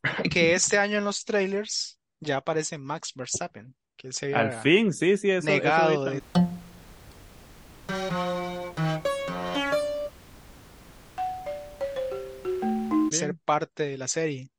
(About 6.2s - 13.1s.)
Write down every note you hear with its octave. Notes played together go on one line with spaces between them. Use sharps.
F3
F#3
F3
D#3
C#5
F2
C#4
D5
F#5
D5
C#5
C5
G4
F#4
A3
D#4